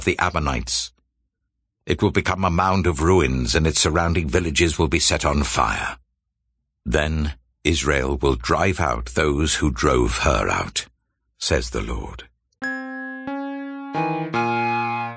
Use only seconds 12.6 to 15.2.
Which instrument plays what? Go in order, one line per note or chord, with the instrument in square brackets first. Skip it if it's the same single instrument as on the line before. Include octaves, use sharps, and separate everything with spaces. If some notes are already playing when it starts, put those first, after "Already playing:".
[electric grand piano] C4 G#6
C#4
[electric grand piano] D#3 E3 [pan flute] G#5
[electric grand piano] A#2 F6 [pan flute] G#5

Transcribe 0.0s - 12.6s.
the Ammonites. It will become a mound of ruins, and its surrounding villages will be set on fire. Then Israel will drive out those who drove her out, says the Lord.